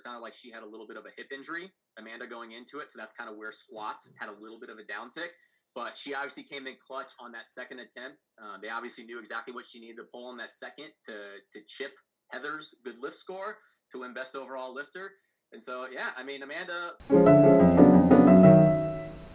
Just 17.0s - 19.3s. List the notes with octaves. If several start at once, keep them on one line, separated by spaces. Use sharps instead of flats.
F3 G#3 C#4
D3 E5
F3 G#3 C#4
F2
C#3 F#3 B3 D4
F2
C#3 F#3 B3 D4
F#2 E5
D#3 F#3 E5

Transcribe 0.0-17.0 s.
sounded like she had a little bit of a hip injury, Amanda going into it. So that's kind of where squats had a little bit of a downtick. But she obviously came in clutch on that second attempt. Uh, they obviously knew exactly what she needed to pull on that second to to chip Heather's good lift score to win best overall lifter. And so, yeah, I mean, Amanda